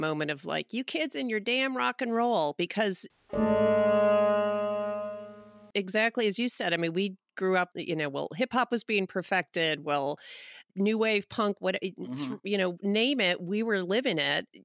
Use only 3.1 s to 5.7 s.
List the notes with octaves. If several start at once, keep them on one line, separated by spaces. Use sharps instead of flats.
G#3 A3 A4 D5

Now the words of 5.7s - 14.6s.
exactly as you said i mean we grew up you know well hip hop was being perfected. Well new wave punk what mm-hmm. you know name it we were living it